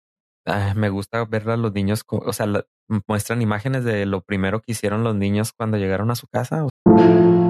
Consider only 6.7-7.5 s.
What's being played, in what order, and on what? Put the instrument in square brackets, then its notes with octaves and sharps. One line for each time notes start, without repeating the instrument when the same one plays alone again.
[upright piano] A2 F3 A3